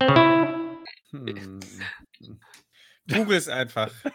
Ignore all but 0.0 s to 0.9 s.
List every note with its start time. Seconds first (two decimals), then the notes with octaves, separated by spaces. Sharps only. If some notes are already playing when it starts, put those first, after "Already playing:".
0.01 C4
0.08 C#3
0.16 E4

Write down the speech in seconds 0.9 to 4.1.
Hm. Google es einfach.